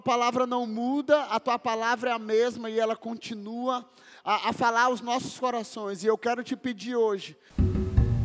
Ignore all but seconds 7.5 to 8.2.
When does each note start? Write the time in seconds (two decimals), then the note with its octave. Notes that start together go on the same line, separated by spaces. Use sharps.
7.58 F#2
7.75 F#2
7.97 A#2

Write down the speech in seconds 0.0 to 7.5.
palavra não muda, a tua palavra é a mesma e ela continua a, a, falar aos nossos corações. E eu quero te pedir hoje